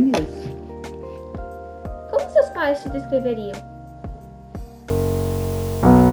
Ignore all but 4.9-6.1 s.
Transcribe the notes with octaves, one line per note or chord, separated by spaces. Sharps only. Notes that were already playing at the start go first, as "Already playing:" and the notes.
Already playing: F#1 F#2
B1 B2 F#3 B3